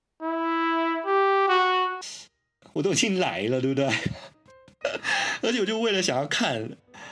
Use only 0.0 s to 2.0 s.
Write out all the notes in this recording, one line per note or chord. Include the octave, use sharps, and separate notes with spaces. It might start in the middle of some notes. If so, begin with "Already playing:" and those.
E4
G4
F#4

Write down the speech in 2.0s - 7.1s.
我都已经来了，对不对？而且我就为了想要看